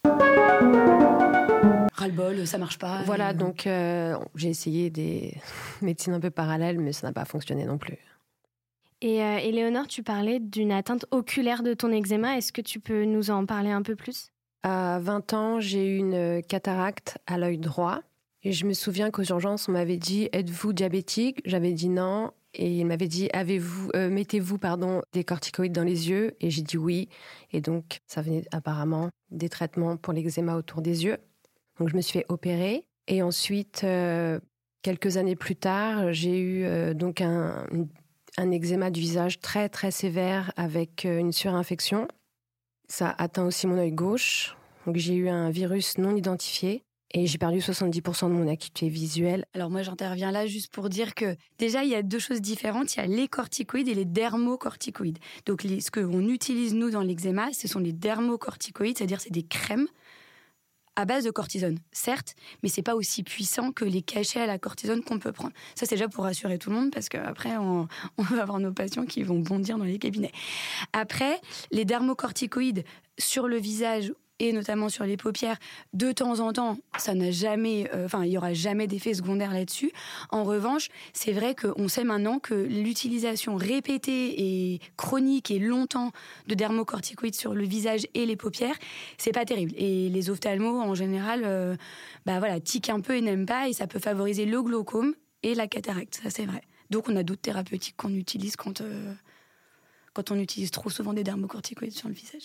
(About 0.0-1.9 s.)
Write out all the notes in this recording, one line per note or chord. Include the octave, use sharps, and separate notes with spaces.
D4
C#5
G#4
F#5
B3
A#4
F4
D4
F#5
F#5
A4
G#3